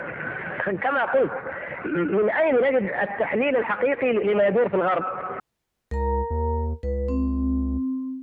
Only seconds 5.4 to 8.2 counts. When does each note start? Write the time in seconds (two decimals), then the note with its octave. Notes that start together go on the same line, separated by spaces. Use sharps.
5.91 C#2 A#4 A#5
6.30 D#2
6.83 C#2 B4
7.08 C4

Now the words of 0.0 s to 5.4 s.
كما قلت من أين نجد التحليل الحقيقي لما يدور في الغرب؟